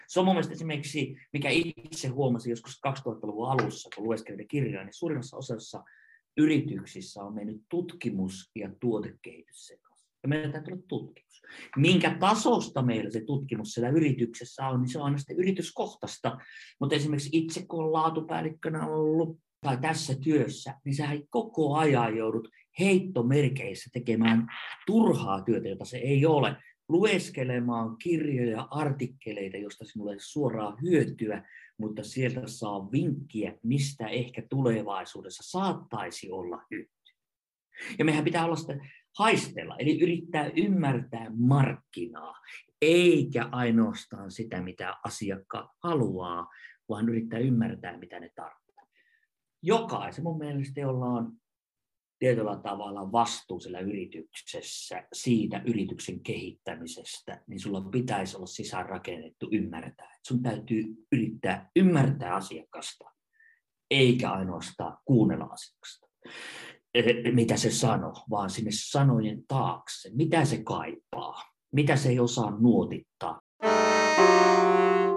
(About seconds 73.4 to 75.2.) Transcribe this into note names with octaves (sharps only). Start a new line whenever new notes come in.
G#2 G3 A3 D#4
F#3 F4 G4